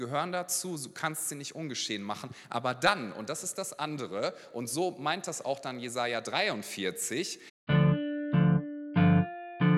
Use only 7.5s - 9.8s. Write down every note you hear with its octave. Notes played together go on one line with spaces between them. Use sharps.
D2 D3 F3 D4
D2 D3 F3
G2 D3 F3 F4
D3 F3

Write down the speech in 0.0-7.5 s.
gehören dazu, du kannst sie nicht ungeschehen machen. Aber dann, und das ist das andere, und so meint das auch dann Jesaja 43,